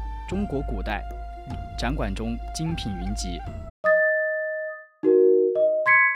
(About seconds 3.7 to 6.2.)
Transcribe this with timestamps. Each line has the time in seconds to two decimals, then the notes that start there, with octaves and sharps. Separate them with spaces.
3.84 D#5 D#6 A6
5.03 D#4 F#4 A#4
5.55 D#5
5.86 C6 G#6 B6 C#7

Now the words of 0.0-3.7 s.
中国古代展馆中精品云集，